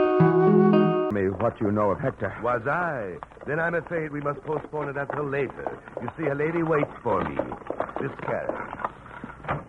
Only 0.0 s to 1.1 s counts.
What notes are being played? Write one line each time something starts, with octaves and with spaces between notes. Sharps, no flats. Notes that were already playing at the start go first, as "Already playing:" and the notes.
Already playing: D#4 F#4
E3
G#3
D#4